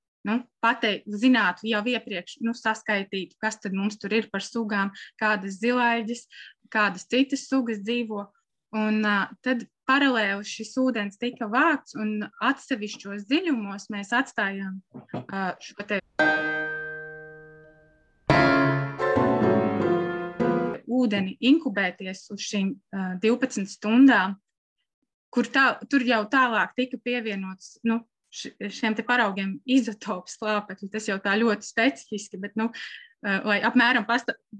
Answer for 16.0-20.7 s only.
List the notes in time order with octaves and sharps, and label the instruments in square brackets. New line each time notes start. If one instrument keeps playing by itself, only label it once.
[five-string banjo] D#3 [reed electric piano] G6
[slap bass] C#3 [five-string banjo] A3 E4 F4
[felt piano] F#4 A4 C5 C#5 C6 A6
B2 A3 C#4 F#4 B4 A5
G#2 F#3 G3 A3 C#4 F#4
F3 F4 B4
F3 G#3 A#3 B3 G#4 B4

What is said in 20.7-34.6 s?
ūdeni inkubēties uz šīm uh, 12 stundām, kur tā, tur jau tālāk tika pievienots nu, šiem paraugiem izotopu slāpekļi. Tas jau tā ļoti specifiski, bet, nu, uh, lai apmēram pasta,